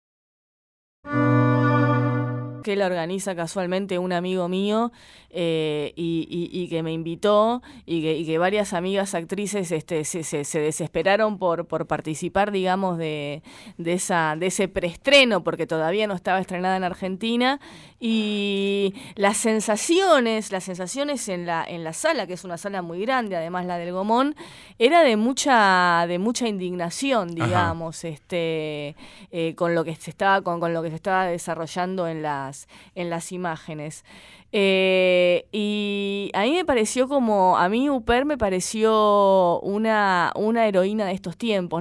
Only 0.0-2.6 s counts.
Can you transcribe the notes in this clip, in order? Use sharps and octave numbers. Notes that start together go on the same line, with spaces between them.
B2 D4